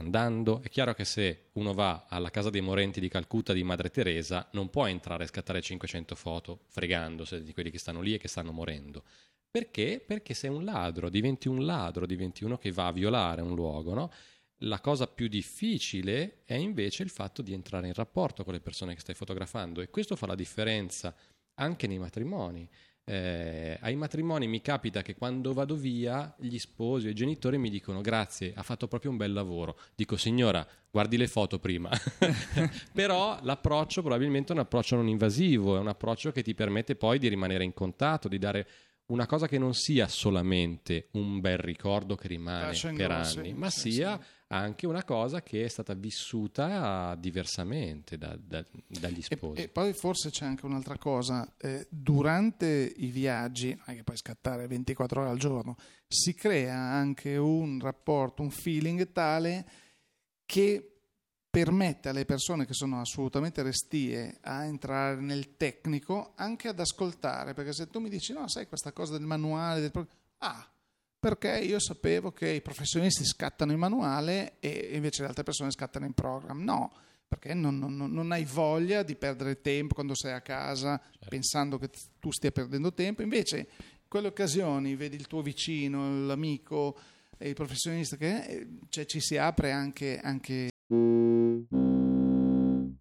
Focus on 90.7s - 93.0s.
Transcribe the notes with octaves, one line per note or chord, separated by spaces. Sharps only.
A#2
C2